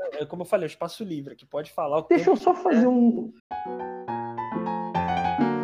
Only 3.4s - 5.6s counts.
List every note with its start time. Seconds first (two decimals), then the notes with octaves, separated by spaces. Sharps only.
3.51 F#5 G#5
3.65 F#3 B3
3.79 G5 A5
4.08 A#2 G#5 A#5
4.37 A5 B5
4.52 F3 A3
4.66 G#5 A#5
4.95 F2 G5 A5
5.08 F#5
5.17 G5
5.24 F#5 G#5
5.38 D3 F#3 A#3